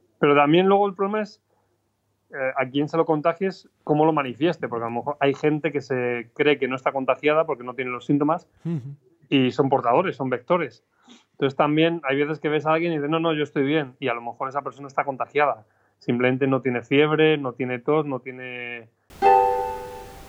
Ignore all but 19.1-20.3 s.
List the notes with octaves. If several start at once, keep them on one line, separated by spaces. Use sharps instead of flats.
G4 G#4 B4 A5